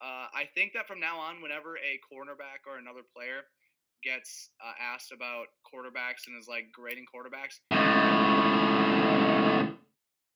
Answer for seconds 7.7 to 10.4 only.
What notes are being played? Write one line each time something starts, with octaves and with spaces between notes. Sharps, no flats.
C#2 A2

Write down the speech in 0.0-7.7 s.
uh, I think that from now on, whenever a cornerback or another player gets uh, asked about quarterbacks and is like grading quarterbacks,